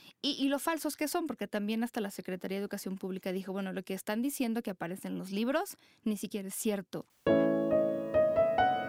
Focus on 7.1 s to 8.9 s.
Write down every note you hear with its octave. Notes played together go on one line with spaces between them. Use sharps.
E3 A3 C#4 E4 C#5
D#5
D#5
E5
F#5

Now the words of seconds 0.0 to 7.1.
y, y lo falsos que son, porque también hasta la Secretaría de Educación Pública dijo, bueno, lo que están diciendo que aparece en los libros ni siquiera es cierto.